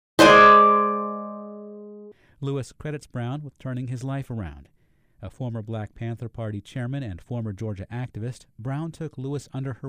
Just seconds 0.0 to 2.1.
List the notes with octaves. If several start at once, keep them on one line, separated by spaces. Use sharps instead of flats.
G#3 C5 D5 G#5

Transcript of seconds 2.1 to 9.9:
Lewis credits Brown with turning his life around. A former Black Panther Party chairman and former Georgia activist, Brown took Lewis under her